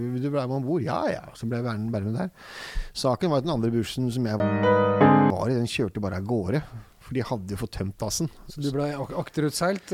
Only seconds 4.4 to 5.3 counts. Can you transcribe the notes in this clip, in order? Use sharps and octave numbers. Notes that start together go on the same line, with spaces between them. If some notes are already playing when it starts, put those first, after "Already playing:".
Already playing: G#2 D#3 G3 D#5
B4
D3 G#3 C4 G#4